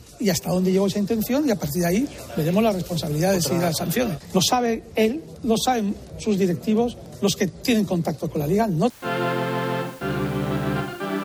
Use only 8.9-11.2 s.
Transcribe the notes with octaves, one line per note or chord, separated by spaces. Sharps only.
C3 F3 A3 C4 F4
D2 C3 G3 F4
E4
E4
F4
F4
E3 G3 D4 G4